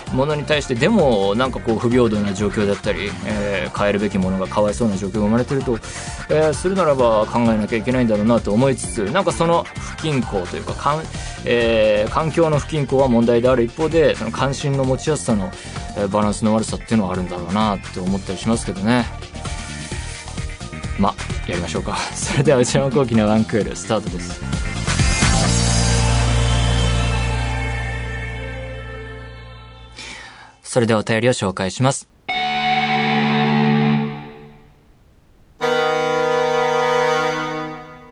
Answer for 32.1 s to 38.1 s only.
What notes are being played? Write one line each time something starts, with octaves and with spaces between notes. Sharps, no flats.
D2 F#5
D#3 B3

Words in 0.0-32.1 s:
ものに対してでもなんかこう不平等な状況だったり、えー、変えるべきものがかわいそうな状況が生まれてると、えー、するならば考えなきゃいけないんだろうなと思いつつなんかその不均衡というかかん、えー、環境の不均衡は問題である一方でその関心の持ちやすさの、えバランスの悪さっていうのはあるんだろうなって思ったりしますけどね。まあやりましょうか。それでは内山昂輝のワンクールスタートです。それではお便りを紹介します。